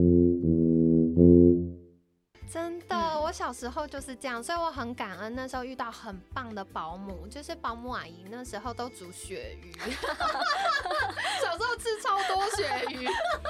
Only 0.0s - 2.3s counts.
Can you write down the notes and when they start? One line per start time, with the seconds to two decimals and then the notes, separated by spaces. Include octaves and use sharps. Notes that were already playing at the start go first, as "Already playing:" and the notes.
Already playing: F2
0.43 E2
1.17 F2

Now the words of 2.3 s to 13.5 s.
真的，我小时候就是这样，所以我很感恩那时候遇到很棒的保姆，就是保姆阿姨那时候都煮鳕鱼，小时候吃超多鳕鱼，